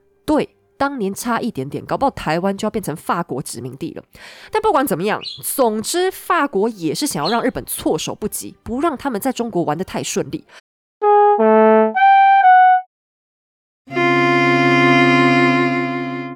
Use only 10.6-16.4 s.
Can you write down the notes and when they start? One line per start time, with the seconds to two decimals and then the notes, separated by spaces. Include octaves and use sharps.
11.02 G#4
11.39 A3
11.96 G5
12.43 F#5
13.91 C#3 C4 F4